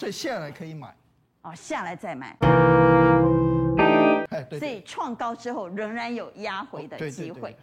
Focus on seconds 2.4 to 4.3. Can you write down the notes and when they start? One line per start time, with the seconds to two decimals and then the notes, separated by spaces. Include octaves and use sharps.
2.42 C2 D#3 E3 A#3
3.24 C5
3.79 A3 D4 D#4 G4